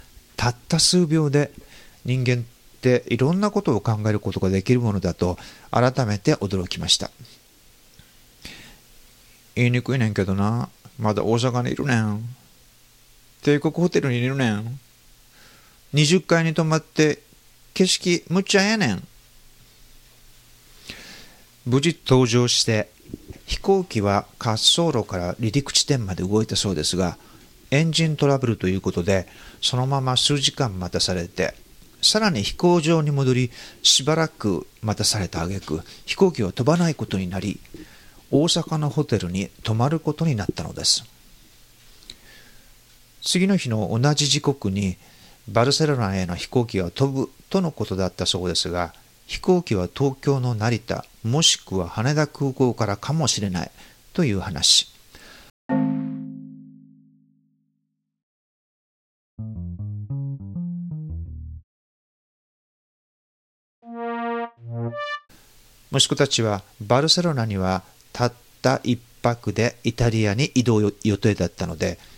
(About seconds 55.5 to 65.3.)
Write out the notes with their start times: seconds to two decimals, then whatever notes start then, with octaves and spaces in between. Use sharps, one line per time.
55.69 D#3 G#3 A3 C4
59.39 A2
59.56 F2
59.79 G#2
60.10 C#3
60.40 G2
60.55 F3
60.91 D#3
61.09 E2
61.26 D#1
63.85 A#3
64.60 A#2
64.91 D5